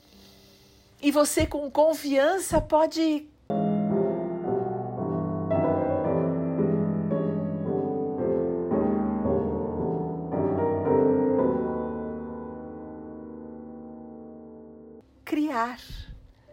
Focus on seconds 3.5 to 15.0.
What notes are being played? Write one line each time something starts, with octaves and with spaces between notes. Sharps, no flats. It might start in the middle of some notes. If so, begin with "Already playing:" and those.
Already playing: G#2 E3 G#3 C#4 F5
C2 C3 F3
B1 B2 G3 F#5
G1 G2 E3
F#1 F#2 D#3 E5
B4
C5
C#5
F2 C3 E3 D5
G2 E3 G#3
G2 E3 G#3 C#4 C#5
F2 D3 G3 B3
E2 C3 F3 A3 C5
D#2 D#3 G#3 C#4
E1 D#2 D3 G3 C#5
D2 C#3 E3 G3 B3
G1 F#2 D#3 G3 D5
A#4
F2 D3 G3 C4 A#4
A#4
C5
D#2 D#3 F#3 A3 B4